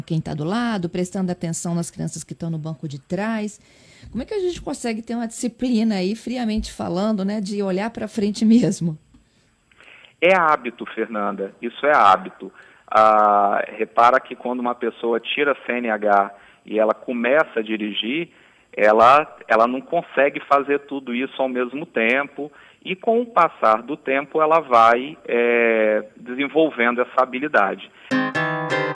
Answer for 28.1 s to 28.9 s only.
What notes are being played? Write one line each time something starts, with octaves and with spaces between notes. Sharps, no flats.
D#3 G#3 C4
D#3 E3 B4
D3 D#3 G4 B4 C5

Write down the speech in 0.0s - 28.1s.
quem está do lado, prestando atenção nas crianças que estão no banco de trás. Como é que a gente consegue ter uma disciplina aí, friamente falando, né, de olhar para frente mesmo? É hábito, Fernanda. Isso é hábito. Ah, repara que quando uma pessoa tira CNH e ela começa a dirigir, ela, ela não consegue fazer tudo isso ao mesmo tempo e com o passar do tempo ela vai é, desenvolvendo essa habilidade.